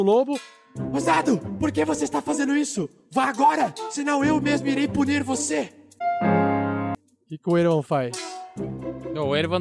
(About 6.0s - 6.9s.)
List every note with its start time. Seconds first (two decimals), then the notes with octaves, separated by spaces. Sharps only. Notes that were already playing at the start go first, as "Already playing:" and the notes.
Already playing: F5
6.21 G#2 F3 G#3 C#4